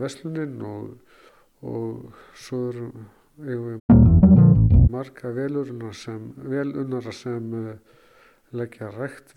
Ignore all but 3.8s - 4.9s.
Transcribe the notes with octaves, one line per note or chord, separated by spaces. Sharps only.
D2 A#2 G3 A#3
F#1 E2
E2 F#3 G3
A#2 D3 F3
A1
F1 B1